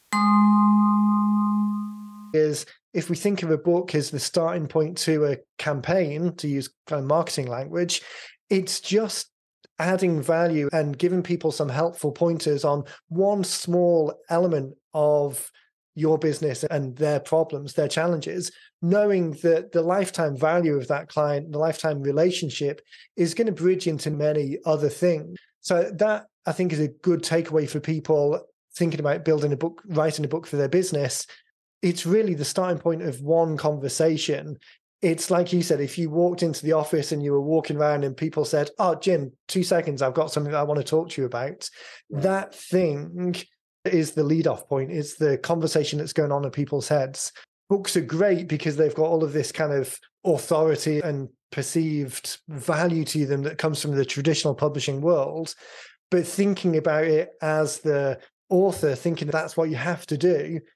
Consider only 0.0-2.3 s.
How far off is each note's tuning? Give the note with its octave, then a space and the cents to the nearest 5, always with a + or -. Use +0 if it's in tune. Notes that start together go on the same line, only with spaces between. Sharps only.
G#3 +0 C6 +0 D#6 -20